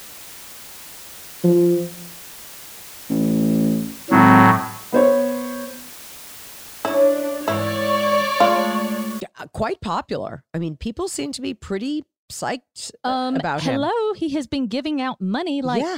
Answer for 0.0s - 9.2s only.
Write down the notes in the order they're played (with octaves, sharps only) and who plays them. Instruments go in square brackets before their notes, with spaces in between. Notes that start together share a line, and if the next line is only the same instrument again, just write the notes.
[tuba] F3
[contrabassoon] A1
[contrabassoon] G#1 [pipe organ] A2 F#3
[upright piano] B3 C5 C#5
[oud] C#4 [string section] D4 [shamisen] E4
[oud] G#2 E3 [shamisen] E4 [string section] C#5 D5 C#6
[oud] G#3 A3 [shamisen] F4